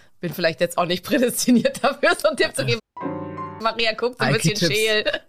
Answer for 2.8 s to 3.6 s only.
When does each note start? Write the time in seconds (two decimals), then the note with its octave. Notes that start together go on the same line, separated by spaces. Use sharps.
2.97 B5
3.01 G2 D#3 F#3 C5 C6
3.37 C6